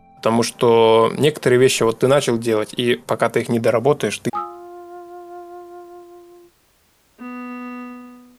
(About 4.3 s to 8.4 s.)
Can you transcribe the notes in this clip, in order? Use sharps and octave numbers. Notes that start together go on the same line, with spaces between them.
F4 G#5 D#6 E6
B3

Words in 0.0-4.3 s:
Потому что некоторые вещи вот ты начал делать, и пока ты их не доработаешь, ты